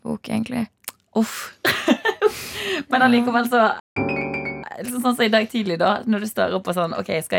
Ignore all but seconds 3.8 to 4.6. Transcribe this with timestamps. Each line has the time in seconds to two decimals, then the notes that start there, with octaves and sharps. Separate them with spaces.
3.96 D2 D3 G3 A#3 C#4 D7
4.09 D#7
4.16 C#7
4.21 D7
4.34 D7
4.45 C#7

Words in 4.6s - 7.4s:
liksom sånn som i dag tidlig, da, når du står opp og sånn Ok, skal